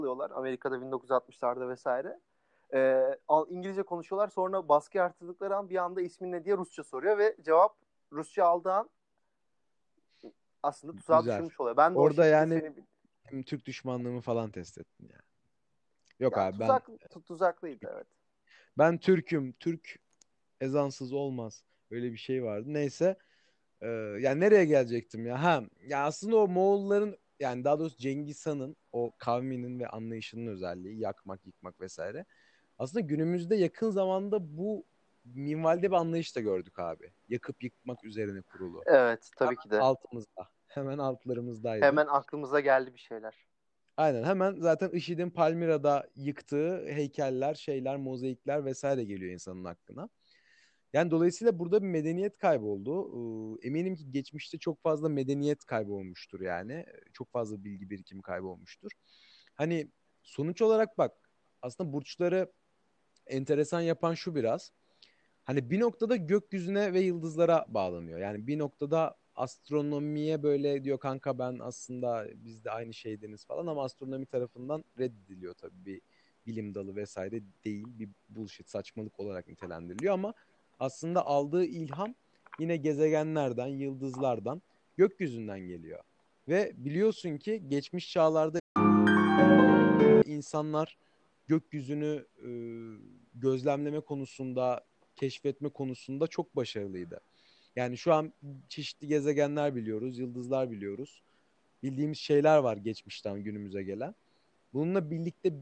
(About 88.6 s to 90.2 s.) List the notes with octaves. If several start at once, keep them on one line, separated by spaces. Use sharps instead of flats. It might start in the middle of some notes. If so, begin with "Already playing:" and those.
G#2 F3 G#3 D6
G6
C#6
G5
G#2 D#3 F#3 A#3 C#5
C#5
C5
A#4
D3 F#3 A3 A4